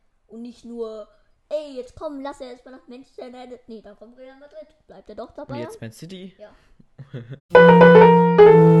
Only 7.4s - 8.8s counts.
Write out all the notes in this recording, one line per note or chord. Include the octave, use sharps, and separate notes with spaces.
F3 B4
A#4
B4
A4
A#4
G#4
E3 A4